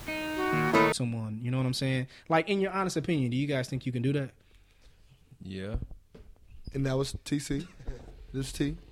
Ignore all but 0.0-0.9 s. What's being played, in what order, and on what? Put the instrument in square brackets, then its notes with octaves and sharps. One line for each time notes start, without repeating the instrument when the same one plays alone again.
[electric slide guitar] D#4
[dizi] F#4
[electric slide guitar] A#2 [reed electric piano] D#3
[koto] D#3 A3 D#4 [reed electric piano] E4 C#5 F#6 [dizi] B5